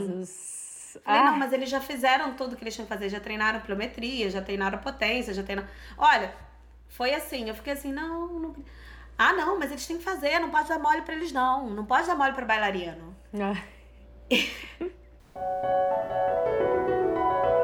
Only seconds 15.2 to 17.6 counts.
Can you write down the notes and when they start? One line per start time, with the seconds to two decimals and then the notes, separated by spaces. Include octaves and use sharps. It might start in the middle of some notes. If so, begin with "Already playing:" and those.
15.36 C#5 F#5
15.63 C#5 F#5
15.91 E5 A5
16.02 E5
16.10 C#5 F#5
16.28 B4 E5
16.46 A4 C#5
16.60 F#4 B4
16.74 F#4 B4
16.88 F#4
17.02 E4 A4
17.16 F#5 B5
17.30 C#5 F#5
17.43 B4 E5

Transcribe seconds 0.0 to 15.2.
Jesus. Falei, ah. não, mas eles já fizeram tudo que eles tinham que fazer. Já treinaram pliometria, já treinaram potência, já treinaram. Olha, foi assim. Eu fiquei assim, não, não. Ah, não, mas eles têm que fazer, não pode dar mole pra eles, não. Não pode dar mole pra bailarino. Ah.